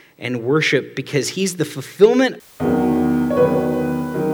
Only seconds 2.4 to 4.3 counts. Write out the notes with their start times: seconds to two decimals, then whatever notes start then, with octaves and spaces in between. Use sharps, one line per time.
2.60 E2 D#3 F#3
3.30 C#5
3.37 E2 D#3 F#3 B4
4.14 D#3 F#3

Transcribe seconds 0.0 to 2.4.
and worship because he's the fulfillment